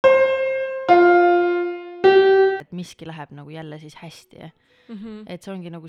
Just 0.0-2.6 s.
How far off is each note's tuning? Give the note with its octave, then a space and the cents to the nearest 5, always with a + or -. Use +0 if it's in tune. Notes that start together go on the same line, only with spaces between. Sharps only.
C5 +20
F4 +5
G4 -25